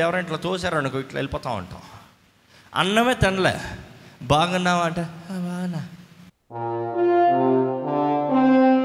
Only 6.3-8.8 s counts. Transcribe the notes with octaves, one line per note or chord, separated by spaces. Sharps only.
A#2
F4
C3
D3
C4